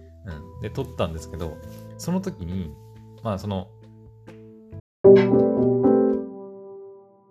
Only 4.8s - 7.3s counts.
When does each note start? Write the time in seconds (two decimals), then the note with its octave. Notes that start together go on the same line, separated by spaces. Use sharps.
5.04 B2 G3
5.31 A3 C4 G4 B4
5.57 B2
5.83 A3 C4 G4 B4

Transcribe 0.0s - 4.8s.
うん。で、撮ったんですけど、その時に、まあ、その、